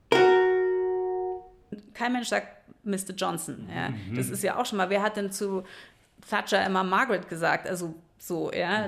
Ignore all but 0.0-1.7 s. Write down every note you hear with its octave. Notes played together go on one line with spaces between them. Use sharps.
F#4 A#4